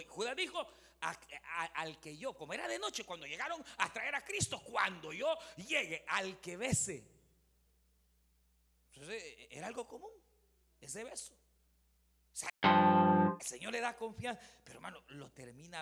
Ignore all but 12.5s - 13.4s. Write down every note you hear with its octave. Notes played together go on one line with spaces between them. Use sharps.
G2 F3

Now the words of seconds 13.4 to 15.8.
el Señor le da confianza, pero hermano, lo termina